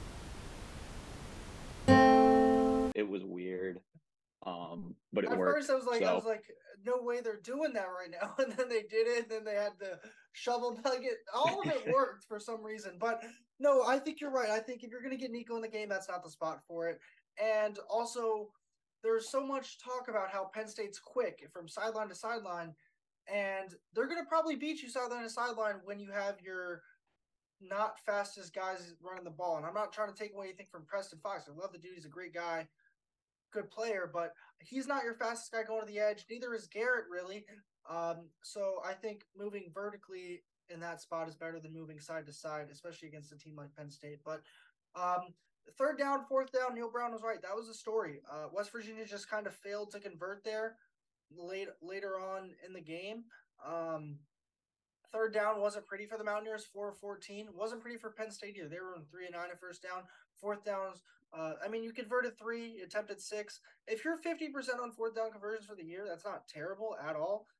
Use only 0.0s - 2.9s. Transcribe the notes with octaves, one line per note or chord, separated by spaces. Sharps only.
A3 C4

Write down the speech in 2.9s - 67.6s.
It was weird. Um, but at worked, first I was like, so. I was like, no way they're doing that right now. And then they did it. And then they had the shovel nugget. All of it worked for some reason. But no, I think you're right. I think if you're going to get Nicco in the game, that's not the spot for it. And also, there's so much talk about how Penn State's quick from sideline to sideline, and they're going to probably beat you sideline to sideline when you have your not fastest guys running the ball. And I'm not trying to take away anything from Preston Fox. I love the dude; he's a great guy good player, but he's not your fastest guy going to the edge. Neither is Garrett really. Um, so I think moving vertically in that spot is better than moving side to side, especially against a team like Penn State. But um, third down, fourth down, Neal Brown was right. That was the story. Uh, West Virginia just kind of failed to convert there late later on in the game. Um, third down wasn't pretty for the Mountaineers, 4 14. Wasn't pretty for Penn State either. They were in 3 and 9 at first down. Fourth downs uh, I mean, you converted three, attempted six. If you're 50% on fourth down conversions for the year, that's not terrible at all.